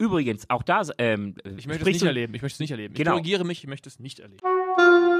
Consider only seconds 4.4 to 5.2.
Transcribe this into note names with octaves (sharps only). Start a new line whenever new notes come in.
F#4
F4